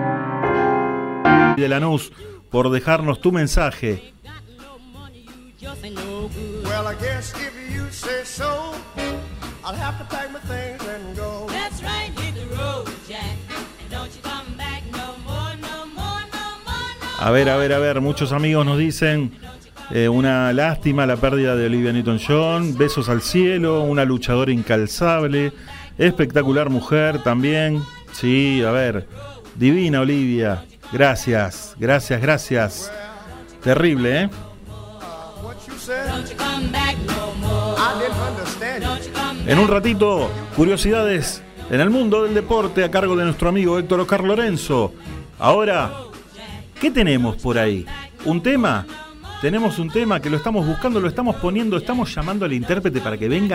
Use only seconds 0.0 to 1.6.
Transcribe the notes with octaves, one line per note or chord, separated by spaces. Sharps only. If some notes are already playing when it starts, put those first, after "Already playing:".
Already playing: C3 D#3 G3 C#4
G3 C4 F4 G#4
D#3 A#3 F4